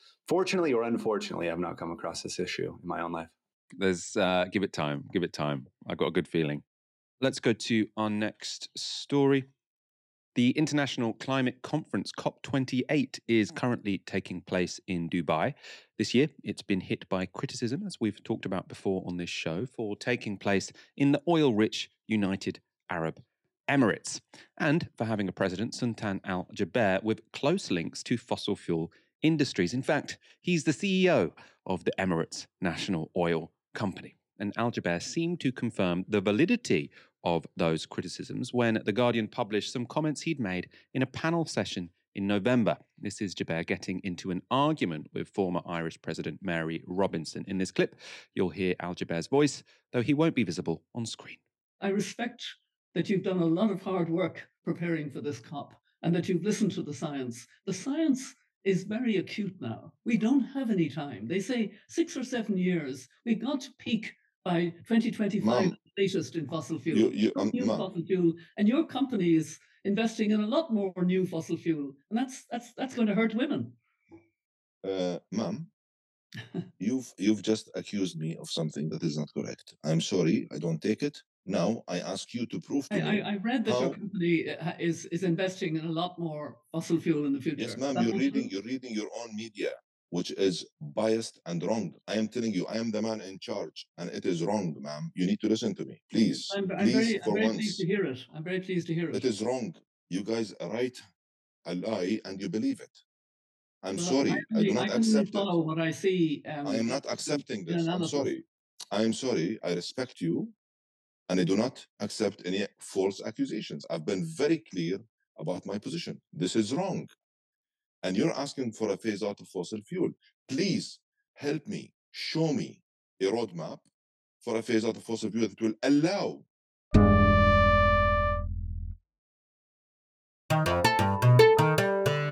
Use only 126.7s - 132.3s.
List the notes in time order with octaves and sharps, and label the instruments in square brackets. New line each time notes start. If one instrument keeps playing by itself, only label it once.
[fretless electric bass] E1 G2 G#3 [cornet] D5
[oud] D#3
F2
A4
G2
B2
A4
D#3
G3
D3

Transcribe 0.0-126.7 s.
fortunately or unfortunately, I've not come across this issue in my own life. There's uh, give it time, give it time. I've got a good feeling. Let's go to our next story. The International Climate Conference, COP28, is currently taking place in Dubai. This year, it's been hit by criticism, as we've talked about before on this show, for taking place in the oil rich United Arab Emirates and for having a president, Sultan Al Jaber, with close links to fossil fuel industries. In fact, he's the CEO of the Emirates National Oil Company and Al Jaber seemed to confirm the validity of those criticisms when The Guardian published some comments he'd made in a panel session in November. This is Jaber getting into an argument with former Irish President Mary Robinson. In this clip, you'll hear Al Jaber's voice, though he won't be visible on screen. I respect that you've done a lot of hard work preparing for this COP and that you've listened to the science. The science is very acute now. We don't have any time. They say six or seven years. We've got to peak by 2025 Mom, latest in fossil fuel. You, you, um, new fossil fuel, and your company is investing in a lot more new fossil fuel, and that's that's that's going to hurt women. Uh, Mom, you've you've just accused me of something that is not correct. I'm sorry. I don't take it. Now I ask you to prove to I, me. I, I read that how, your company uh, is is investing in a lot more fossil fuel in the future. Yes, ma'am. You're reading. True? You're reading your own media. Which is biased and wrong. I am telling you, I am the man in charge, and it is wrong, ma'am. You need to listen to me, please. I'm, I'm please, very, I'm very once. pleased to hear it. I'm very pleased to hear it. It is wrong. You guys write a lie and you believe it. I'm Well, sorry. I, I, do I not only accept it. follow what I see. Um, I am not accepting this. I'm sorry. I am sorry. I respect you. And I do not accept any false accusations. I've been very clear about my position. This is wrong. And you're asking for a phase out of fossil fuel. Please help me, show me a roadmap for a phase out of fossil fuel that will allow,